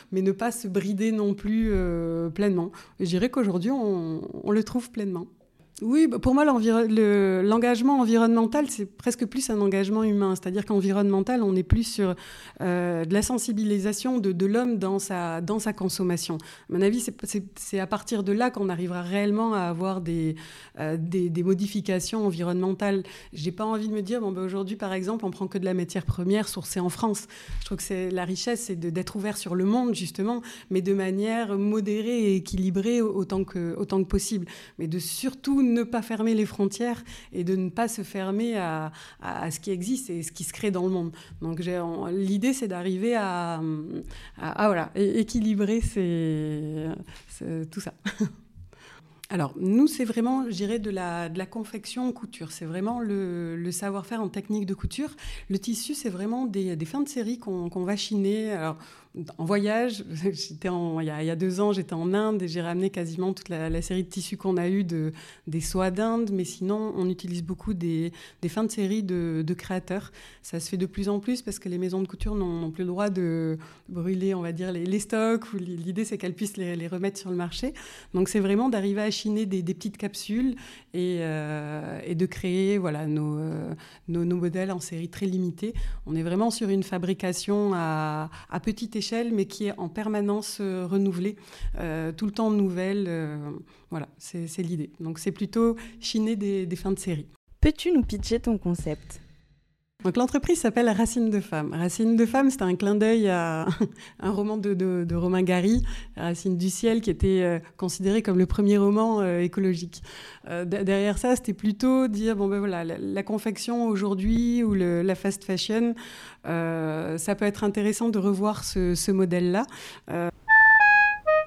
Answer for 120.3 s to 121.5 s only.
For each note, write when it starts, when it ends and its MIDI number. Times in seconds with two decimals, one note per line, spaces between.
120.49 120.75 81
120.80 121.12 80
121.27 121.40 75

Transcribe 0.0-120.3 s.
mais ne pas se brider non plus pleinement. je dirais qu'aujourd'hui, on le trouve pleinement. Oui, bah, pour moi, l'engagement environnemental, c'est presque plus un engagement humain. C'est-à-dire qu'environnemental, on est plus sur euh, de la sensibilisation de, l'homme dans sa, consommation. À mon avis, c'est à partir de là qu'on arrivera réellement à avoir des, euh, modifications environnementales. J'ai pas envie de me dire, bon, bah, aujourd'hui, par exemple, on prend que de la matière première sourcée en France. Je trouve que c'est la richesse, c'est d'être ouvert sur le monde, justement, mais de manière modérée et équilibrée autant que, autant que possible. Mais de surtout ne pas fermer les frontières et de ne pas se fermer à, ce qui existe et ce qui se crée dans le monde. Donc l'idée, c'est d'arriver à, à, voilà, équilibrer tout ça. Alors, nous, c'est vraiment, je dirais, de la, confection couture. C'est vraiment le, savoir-faire en technique de couture. Le tissu, c'est vraiment des, fins de série qu'on va chiner. Alors, en voyage, j'étais en, il, y a, deux ans, j'étais en Inde et j'ai ramené quasiment toute la, série de tissus qu'on a eu de, des soies d'Inde. Mais sinon, on utilise beaucoup des, fins de série de, de, créateurs. Ça se fait de plus en plus parce que les maisons de couture n'ont plus le droit de, brûler, on va dire, les, les stocks. L'idée, c'est qu'elles puissent les, les, remettre sur le marché. Donc, c'est vraiment d'arriver à chiner des, petites capsules et, euh, de créer voilà, nos, euh, nos, nos, modèles en série très limitée. On est vraiment sur une fabrication à, petite échelle, mais qui est en permanence euh, renouvelée, tout le temps nouvelle. Voilà, c'est l'idée. Donc c'est plutôt chiner des fins de série. Peux-tu nous pitcher ton concept? Donc l'entreprise s'appelle Racine de femme. Racine de femme, c'est un clin d'œil à un roman de, de, Romain Gary, Racine du ciel, qui était euh, considéré comme le premier roman euh, écologique. Euh, derrière ça, c'était plutôt dire bon ben voilà, la, confection aujourd'hui ou la fast fashion, ça peut être intéressant de revoir ce, modèle-là.